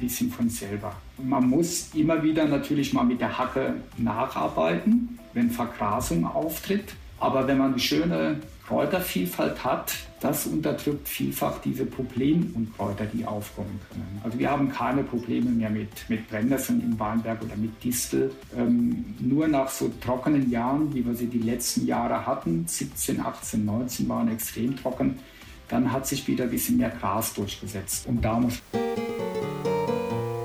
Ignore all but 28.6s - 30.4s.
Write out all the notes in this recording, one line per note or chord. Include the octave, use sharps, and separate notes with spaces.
A#3 G4
A#3 G#4
G#4
F#3 A4
A4
D3 G#4
F#2 A#4
A#3 B4
A#2